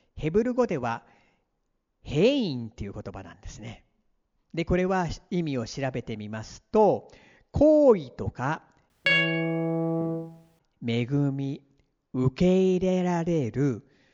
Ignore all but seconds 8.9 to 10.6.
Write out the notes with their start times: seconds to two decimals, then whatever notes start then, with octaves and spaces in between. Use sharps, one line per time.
9.06 E3 C#5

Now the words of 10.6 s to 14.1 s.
恵み、受け入れられる、